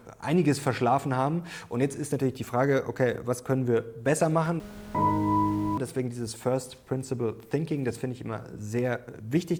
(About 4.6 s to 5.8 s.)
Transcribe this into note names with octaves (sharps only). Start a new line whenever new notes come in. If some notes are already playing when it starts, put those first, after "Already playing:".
Already playing: G#3
G#2 D#3 G#3 D#4 B5